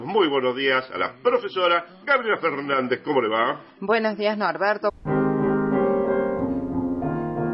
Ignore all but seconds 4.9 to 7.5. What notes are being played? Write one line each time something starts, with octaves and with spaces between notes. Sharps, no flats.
D#3 G#3 C4 G4 A#4
D#3 G#3 C4 G4 A#4
G3 A#3 C#4 G4 C5
G3 A#3 C#4 G4 C5
F2 C#3 F3
F2 C#3 F3
D#3 A#3 F4
D#3 A#3 F4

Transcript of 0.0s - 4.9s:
muy buenos días a la profesora Gabriela Fernández. ¿Cómo le va? Buenos días, Norberto.